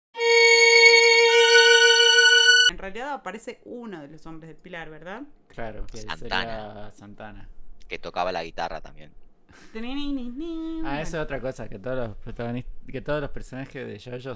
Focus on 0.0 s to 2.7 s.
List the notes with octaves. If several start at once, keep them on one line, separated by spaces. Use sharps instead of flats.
A#4 C#7
F#6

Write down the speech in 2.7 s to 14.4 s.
En realidad aparece uno de los hombres del pilar, ¿verdad? Claro, que Santana. sería Santana. Que tocaba la guitarra también. Ah, eso es otra cosa, que todos los protagonistas, que todos los personajes de JoJo